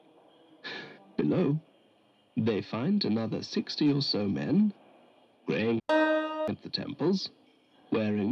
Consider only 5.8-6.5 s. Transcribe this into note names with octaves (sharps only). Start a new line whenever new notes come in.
D#4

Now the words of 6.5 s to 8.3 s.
at the temples, wearing